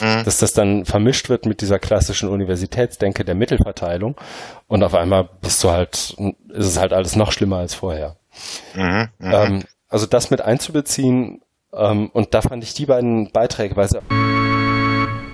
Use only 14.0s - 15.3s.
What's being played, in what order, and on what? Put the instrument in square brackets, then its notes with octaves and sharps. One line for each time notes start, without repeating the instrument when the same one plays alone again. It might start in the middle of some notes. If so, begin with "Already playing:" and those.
[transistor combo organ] A2 C#4 C#6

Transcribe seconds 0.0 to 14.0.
mhm. dass das dann vermischt wird mit dieser klassischen Universitätsdenke der Mittelverteilung und auf einmal bist du halt, ist es halt alles noch schlimmer als vorher. Mhm. mhm. Ähm, also das mit einzubeziehen ähm, und da fand ich die beiden Beiträge, weil sie